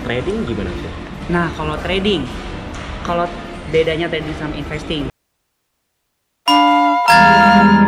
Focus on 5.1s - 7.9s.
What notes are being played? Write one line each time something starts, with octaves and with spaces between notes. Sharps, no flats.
D4 F5 B5
E2 G3 G#3 F5 A#5 F6 G#6 A6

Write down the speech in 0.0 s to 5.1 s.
trading gimana tuh? Nah, kalau trading, bedanya trading sama investing,